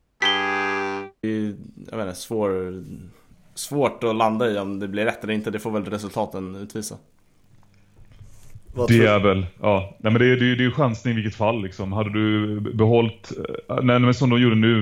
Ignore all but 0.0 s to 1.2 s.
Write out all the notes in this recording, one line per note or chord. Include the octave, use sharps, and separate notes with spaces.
G2 G4 G#4 B6 G7